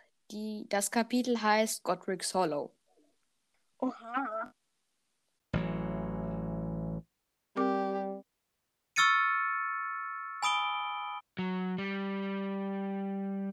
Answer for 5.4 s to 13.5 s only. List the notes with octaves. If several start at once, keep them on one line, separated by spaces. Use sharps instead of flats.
A1 E3 F#3
G3 C4 G4 A#4 D6
C#6 E6 F6 A6 C#7 D#7
G#5 B5 D#6 D7 G7
F#3
G3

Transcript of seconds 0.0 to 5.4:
die, das Kapitel heißt Godric's Hollow. Oha.